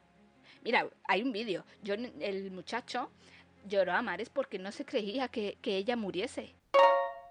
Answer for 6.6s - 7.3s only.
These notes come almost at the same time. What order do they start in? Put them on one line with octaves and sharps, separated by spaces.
C#5 A#5 F5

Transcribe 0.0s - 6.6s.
mira, hay un vídeo, el muchacho lloró a mares porque no se creía que, que ella muriese.